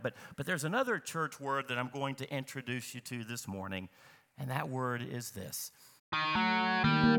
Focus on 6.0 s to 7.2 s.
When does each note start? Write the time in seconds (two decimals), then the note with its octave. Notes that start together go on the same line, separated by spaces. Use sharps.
6.13 D#3
6.35 F#3 A3
6.84 D#3 G3 A#3
7.03 A#3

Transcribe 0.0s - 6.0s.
But, but there's another church word that I'm going to introduce you to this morning, and that word is this